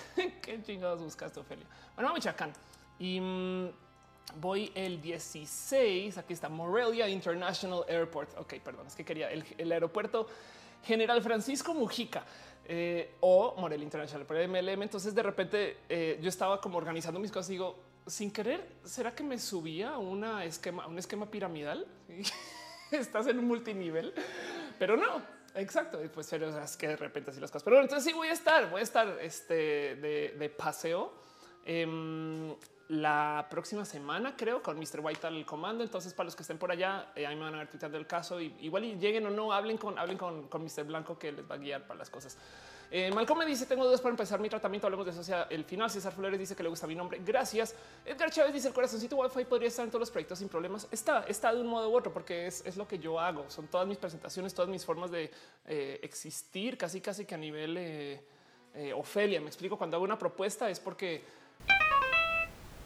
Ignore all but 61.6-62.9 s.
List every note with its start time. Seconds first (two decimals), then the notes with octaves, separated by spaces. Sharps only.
61.70 G5
61.80 D#5
61.91 C#5
62.02 C5
62.13 E5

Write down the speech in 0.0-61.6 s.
qué chingados buscaste Ophelia bueno vamos Chacán y mm, voy el 16 aquí está Morelia International Airport. Ok perdón es que quería el, aeropuerto General Francisco Mujica eh, o Morelia International MLM entonces de repente eh, yo estaba como organizando mis cosas y digo sin querer, ¿será que me subía una esquema, un esquema piramidal? Estás en un multinivel, pero no, exacto. Pues pero es que de repente así las cosas. Pero entonces sí voy a estar, voy a estar este, de, paseo. Em, la próxima semana, creo, con Mr. White al comando. Entonces, para los que estén por allá, eh, ahí me van a ver tuiteando el caso. Y, igual y lleguen o no, hablen con, hablen con, con Mr. Blanco que les va a guiar para las cosas. Eh, Malcolm me dice: Tengo dudas para empezar mi tratamiento. Hablemos de eso hacia el final. César Flores dice que le gusta mi nombre. Gracias. Edgar Chávez dice: El corazoncito Wi-Fi podría estar en todos los proyectos sin problemas. Está, está de un modo u otro, porque es, es lo que yo hago. Son todas mis presentaciones, todas mis formas de eh, existir, casi, casi que a nivel eh, Ofelia. Me explico. Cuando hago una propuesta es porque